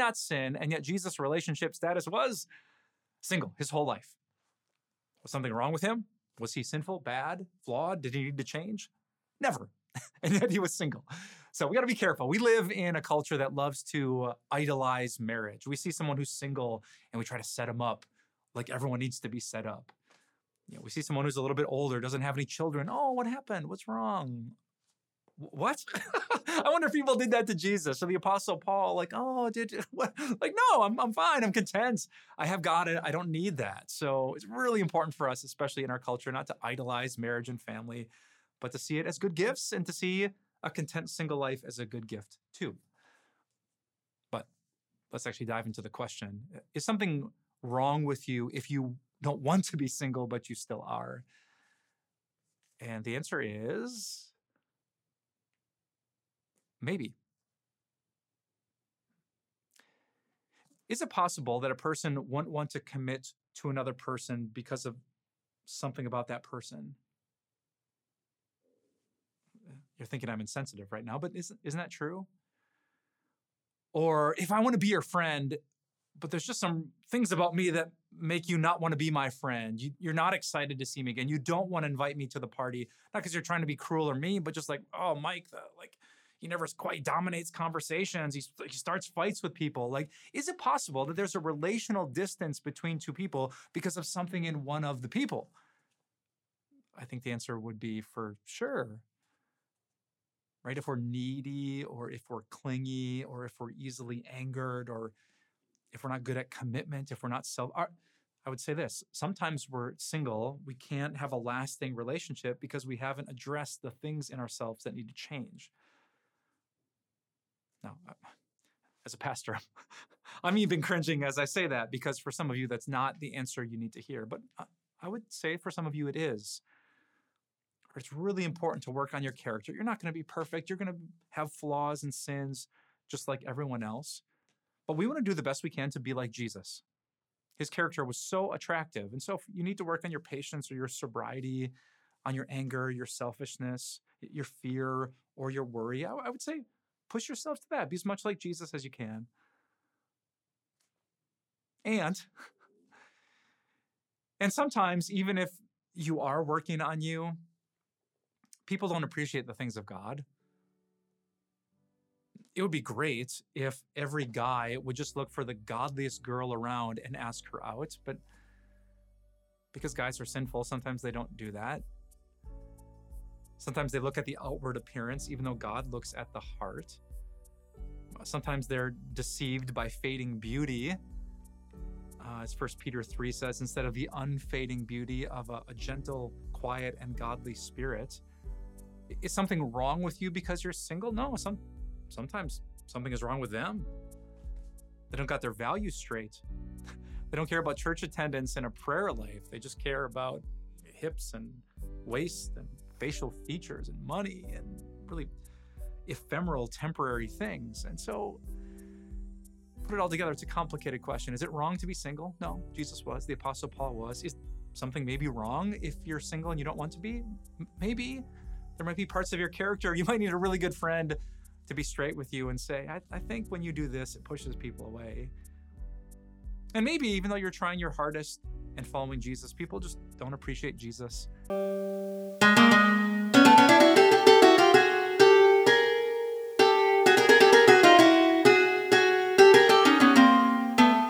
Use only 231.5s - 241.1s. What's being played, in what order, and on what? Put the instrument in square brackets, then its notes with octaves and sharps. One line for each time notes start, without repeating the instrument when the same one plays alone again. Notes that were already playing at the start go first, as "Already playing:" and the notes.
Already playing: [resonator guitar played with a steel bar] G3
G#3
G#3 A#3
G#3
B3 C#4
A3 B3
B3 C#4
D4 E4
E4 F#4
G4 A4
G4 A4
G4 A4
E4 F#4
F4 G4
F#4 G#4
G4 A4
G#4 A#4
G4 A4
F#4 G#4
G#4 A#4
G#4 A#4
G4 A4
G#4 A#4
F#4 G#4
D#4 F4
E4 F#4
F#4 G#4
F#4 G#4
G4 A4
G#4 A#4
G4 A4
C#4 D#4
B3 C#4
A#3 C4
A3 B3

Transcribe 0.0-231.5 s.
not sin, and yet Jesus' relationship status was single his whole life. Was something wrong with him? Was he sinful, bad, flawed? Did he need to change? Never. and yet he was single. So we got to be careful. We live in a culture that loves to uh, idolize marriage. We see someone who's single and we try to set him up like everyone needs to be set up. You know, we see someone who's a little bit older, doesn't have any children. Oh, what happened? What's wrong? What? I wonder if people did that to Jesus or the Apostle Paul. Like, oh, did what? like no, I'm I'm fine. I'm content. I have God. I don't need that. So it's really important for us, especially in our culture, not to idolize marriage and family, but to see it as good gifts and to see a content single life as a good gift too. But let's actually dive into the question: Is something wrong with you if you don't want to be single but you still are? And the answer is Maybe. Is it possible that a person won't want to commit to another person because of something about that person? You're thinking I'm insensitive right now, but isn't, isn't that true? Or if I want to be your friend, but there's just some things about me that make you not want to be my friend. You, are not excited to see me again. You don't want to invite me to the party, not because you're trying to be cruel or mean, but just like, oh, Mike, the, like he never quite dominates conversations. He, he starts fights with people. Like, is it possible that there's a relational distance between two people because of something in one of the people? I think the answer would be for sure. Right? If we're needy or if we're clingy or if we're easily angered or if we're not good at commitment, if we're not self. I would say this sometimes we're single, we can't have a lasting relationship because we haven't addressed the things in ourselves that need to change. Now, uh, as a pastor, I'm even cringing as I say that because for some of you, that's not the answer you need to hear. But I would say for some of you, it is. It's really important to work on your character. You're not going to be perfect, you're going to have flaws and sins just like everyone else. But we want to do the best we can to be like Jesus. His character was so attractive. And so you need to work on your patience or your sobriety, on your anger, your selfishness, your fear, or your worry. I, would say push yourself to that. Be as much like Jesus as you can. And and sometimes even if you are working on you, people don't appreciate the things of God. It would be great if every guy would just look for the godliest girl around and ask her out, but because guys are sinful, sometimes they don't do that. Sometimes they look at the outward appearance, even though God looks at the heart. Sometimes they're deceived by fading beauty. Uh, as 1 Peter 3 says, instead of the unfading beauty of a, a gentle, quiet, and godly spirit. Is something wrong with you because you're single? No, some sometimes something is wrong with them. They don't got their values straight. they don't care about church attendance and a prayer life. They just care about hips and waist and facial features and money and really ephemeral, temporary things. And so, put it all together, it's a complicated question. Is it wrong to be single? No, Jesus was. The Apostle Paul was. Is something maybe wrong if you're single and you don't want to be? Maybe. There might be parts of your character. You might need a really good friend to be straight with you and say, I, I think when you do this, it pushes people away. And maybe even though you're trying your hardest and following Jesus, people just don't appreciate Jesus